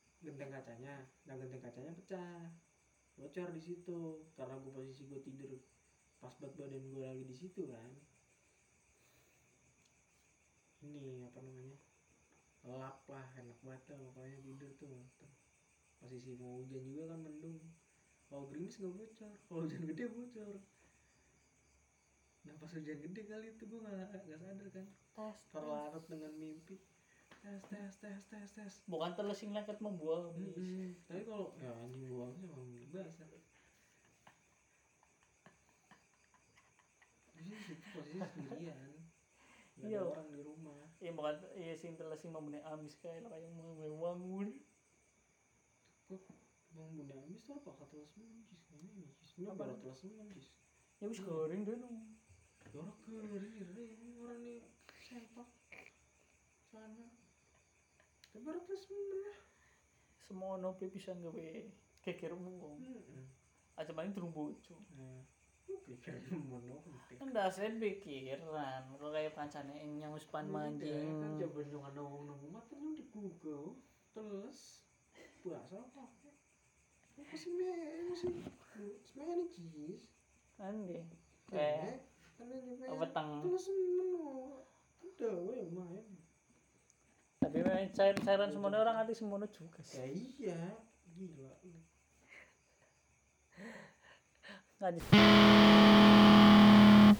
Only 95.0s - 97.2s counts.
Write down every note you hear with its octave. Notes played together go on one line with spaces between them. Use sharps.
G#3 E4